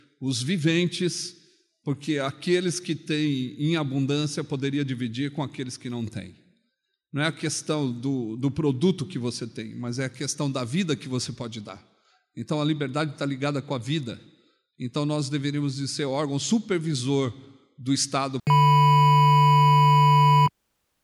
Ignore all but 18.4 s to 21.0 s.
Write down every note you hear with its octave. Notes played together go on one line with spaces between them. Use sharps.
D3 B5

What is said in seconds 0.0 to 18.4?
os viventes porque aqueles que têm em abundância poderia dividir com aqueles que não têm. Não é a questão do, do produto que você tem, mas é a questão da vida que você pode dar. Então a liberdade está ligada com a vida. Então nós deveríamos de ser órgão supervisor do Estado